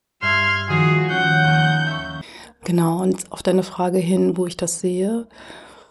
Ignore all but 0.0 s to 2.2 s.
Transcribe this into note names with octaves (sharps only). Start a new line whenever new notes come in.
G2 E5 C6 F6 G#6
D#3 F3 F#4 G#4
C#4 F#5 G6
D#2 A#3
E5 C#6